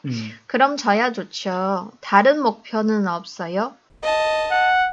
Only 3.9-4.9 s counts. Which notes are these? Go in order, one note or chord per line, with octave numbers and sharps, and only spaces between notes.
D#5 A5
F#5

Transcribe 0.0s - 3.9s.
음, 그럼 저야 좋죠. 다른 목표는 없어요?